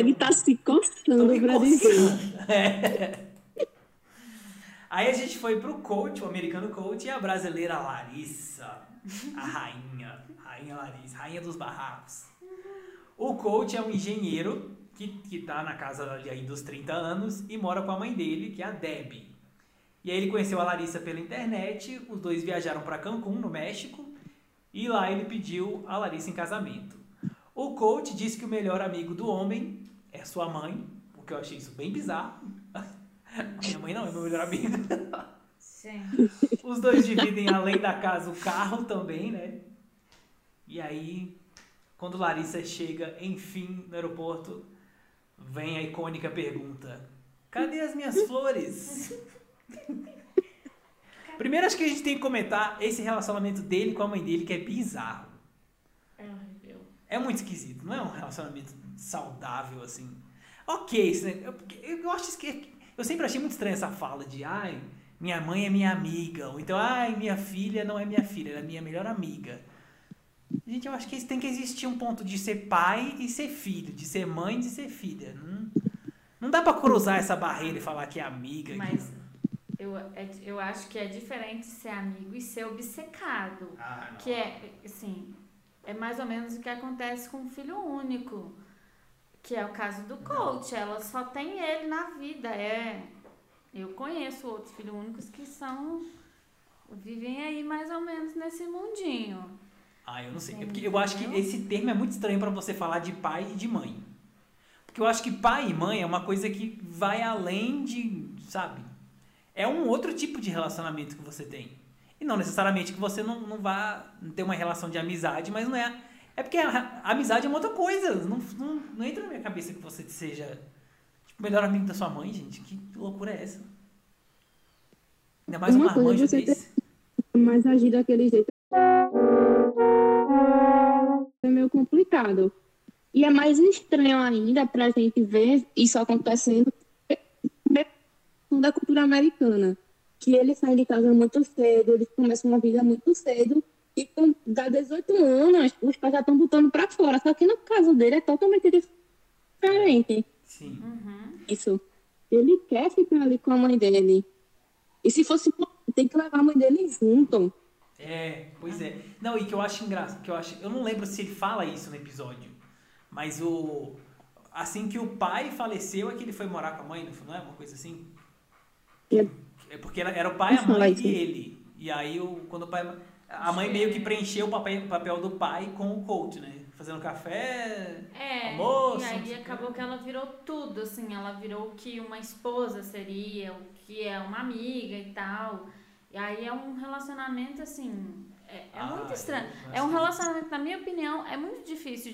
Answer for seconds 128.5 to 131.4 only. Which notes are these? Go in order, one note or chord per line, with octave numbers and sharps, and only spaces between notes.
C4 F#4
A#3 B3 D4 G4 A4
B3 F#4 A#4
C4 C#4